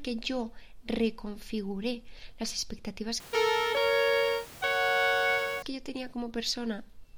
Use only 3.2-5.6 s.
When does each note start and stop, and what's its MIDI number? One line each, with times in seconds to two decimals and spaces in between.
3.34 3.75 69
3.34 3.75 70
3.75 4.38 70
3.75 4.38 73
4.63 5.59 70
4.63 5.59 73
4.63 5.59 78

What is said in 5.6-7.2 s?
que yo tenía como persona